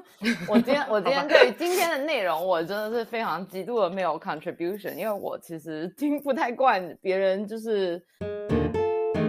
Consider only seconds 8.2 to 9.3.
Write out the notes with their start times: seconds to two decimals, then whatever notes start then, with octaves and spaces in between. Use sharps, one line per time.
8.21 G#3
8.49 D#2 A#2 D3 D#3
8.74 F4 A4
9.14 D#3 E3 G#3 A3 D4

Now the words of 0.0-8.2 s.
我今天我今天对今天的内容，我真的是非常极度的没有 contribution，因为我其实听不太惯别人就是